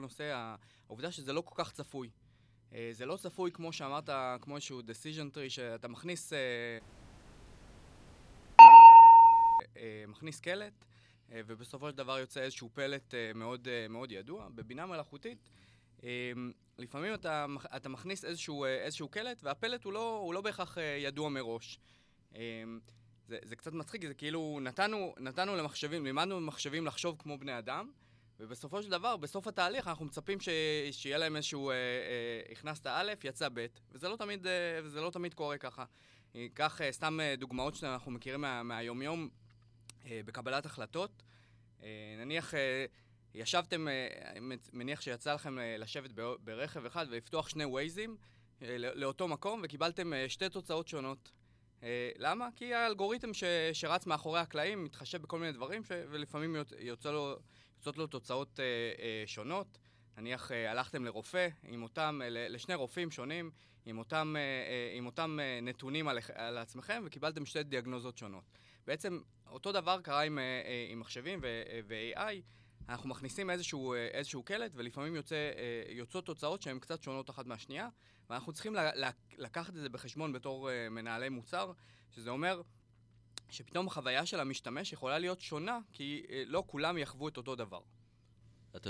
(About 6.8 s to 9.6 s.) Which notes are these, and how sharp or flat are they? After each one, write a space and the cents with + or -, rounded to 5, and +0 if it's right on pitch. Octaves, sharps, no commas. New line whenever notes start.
A#5 -35